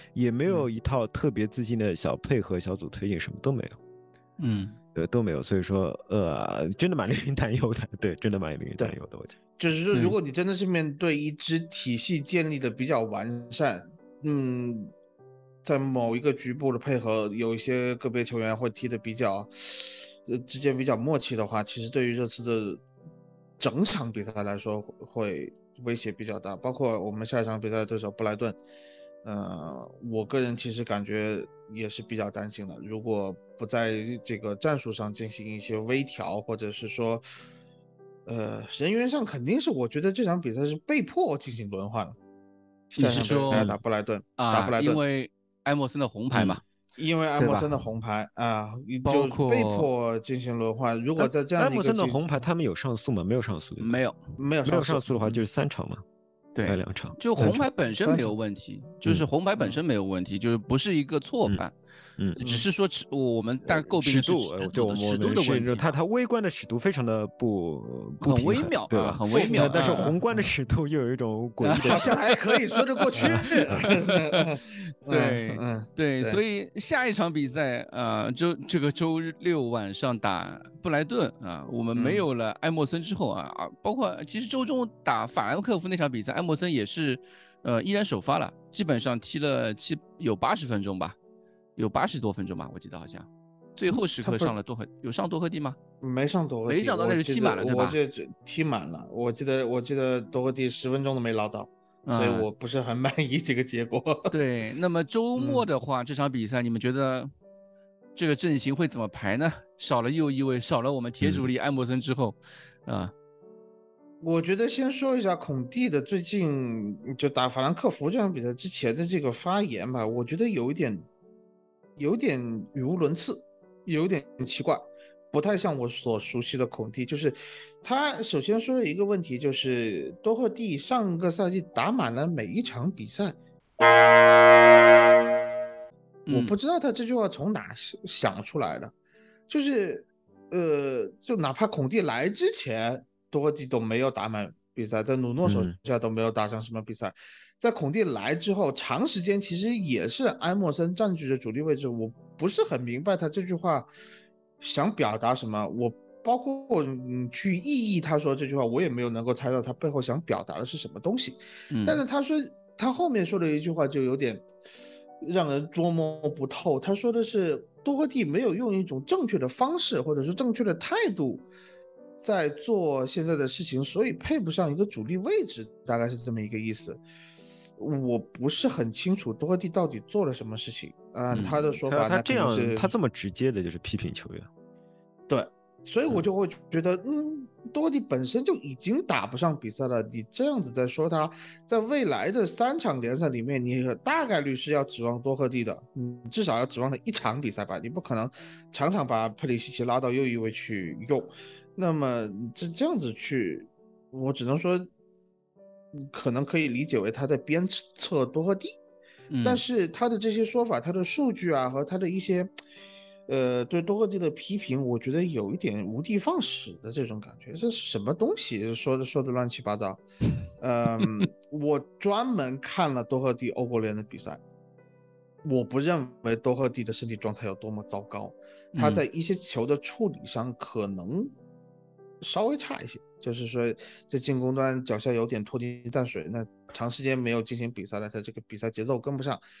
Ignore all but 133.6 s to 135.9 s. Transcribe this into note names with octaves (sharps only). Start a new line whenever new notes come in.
A#2 D#5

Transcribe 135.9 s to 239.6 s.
我嗯。不知道他这句话从哪想想出来的，就是呃，就哪怕孔蒂来之前，多赫蒂都没有打满比赛，在努诺手嗯。下都没有打上什么比赛，在孔蒂来之后，长时间其实也是埃默森占据着主力位置，我不是很明白他这句话想表达什么，我。包括嗯，去意译他说这句话，我也没有能够猜到他背后想表达的是什么东西。嗯但是他说他后面说的一句话就有点让人捉摸不透。他说的是多赫蒂没有用一种正确的方式或者是正确的态度在做现在的事情，所以配不上一个主力位置，大概是这么一个意思。我不是很清楚多赫蒂到底做了什么事情。按、嗯他的说法，那他他这样是他这么直接的就是批评球员，对，所以我就会觉得，嗯，多蒂本身就已经打不上比赛了，你这样子在说他，在未来的三场联赛里面，你大概率是要指望多赫蒂的，嗯，至少要指望他一场比赛吧，你不可能场场把佩里西奇拉到右翼位去用，那么这这样子去，我只能说，嗯可能可以理解为他在鞭策多赫蒂，但嗯是他的这些说法，他的数据啊和他的一些，呃，对多赫蒂的批评，我觉得有一点无的放矢的这种感觉。这是什么东西？说的说的乱七八糟。嗯，我专门看了多赫蒂欧国联的比赛，我不认为多赫蒂的身体状态有多么糟糕，他嗯在一些球的处理上可能稍微差一些，就是说在进攻端脚下有点拖泥带水，那长时间没有进行比赛了，他这个比赛节奏跟不上，